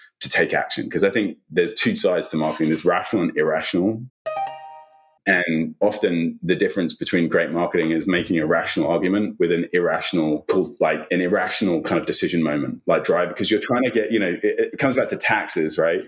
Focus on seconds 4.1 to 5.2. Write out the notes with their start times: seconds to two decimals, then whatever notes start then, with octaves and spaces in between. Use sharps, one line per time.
4.26 D#5
4.36 G5
4.47 A#5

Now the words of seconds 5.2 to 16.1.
And often the difference between great marketing is making a rational argument with an irrational, like an irrational kind of decision moment, like drive, because you're trying to get, you know, it, it comes back to taxes, right?